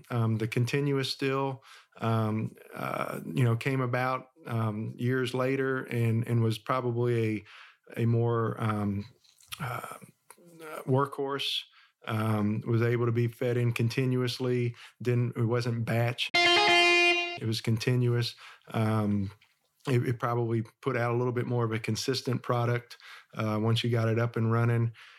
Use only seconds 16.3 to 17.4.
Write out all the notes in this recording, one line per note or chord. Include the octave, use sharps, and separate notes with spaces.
F4
F4
G#4
F4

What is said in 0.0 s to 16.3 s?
Um, the continuous still, um, uh, you know, came about um, years later and and was probably a a more uh, workhorse. Um, was able to be fed in continuously. Didn't it wasn't batch.